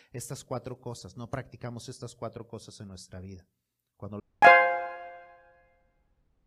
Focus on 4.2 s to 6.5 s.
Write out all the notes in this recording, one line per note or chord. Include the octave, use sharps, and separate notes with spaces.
C5 F5 G#5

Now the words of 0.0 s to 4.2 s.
estas cuatro cosas, no practicamos estas cuatro cosas en nuestra vida. Cuando